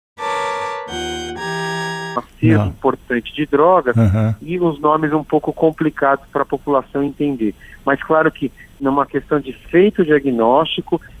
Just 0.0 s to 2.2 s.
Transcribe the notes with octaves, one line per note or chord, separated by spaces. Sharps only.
A#4 B4 C#5 A5 D6
D#2 F4 F#5 G6
E3 G4 A#5 G#6